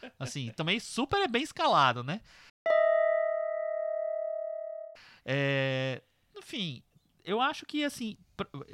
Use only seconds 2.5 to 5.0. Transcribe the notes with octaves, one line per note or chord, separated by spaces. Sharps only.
D#5 E5